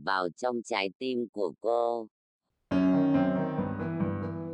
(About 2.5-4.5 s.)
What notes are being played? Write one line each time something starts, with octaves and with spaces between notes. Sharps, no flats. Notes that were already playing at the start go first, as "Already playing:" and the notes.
F#2 C#4
D#3
F#2 C4
D#3
G2 B3
E3
G2
E3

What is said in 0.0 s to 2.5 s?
vào trong trái tim của cô.